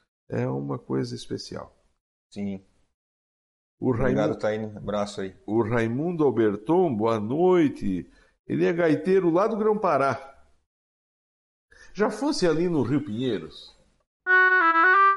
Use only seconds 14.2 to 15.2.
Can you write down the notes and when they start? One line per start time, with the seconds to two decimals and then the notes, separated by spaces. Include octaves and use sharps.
14.28 F#4
14.50 F#4
14.61 E4
14.73 E4
14.84 F#4
14.94 G4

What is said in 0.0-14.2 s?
é uma coisa especial. Sim. O Obrigado, Raimundo, Taine. Abraço aí. o Raimundo Alberton, boa noite. Ele é gaiteiro lá do Grão-Pará. Já fosse ali no Rio Pinheiros,